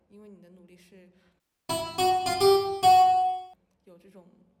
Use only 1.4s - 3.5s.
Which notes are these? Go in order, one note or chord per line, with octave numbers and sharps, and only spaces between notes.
E4
F#4
F4
G4
F#4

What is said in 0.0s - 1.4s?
因为你的努力是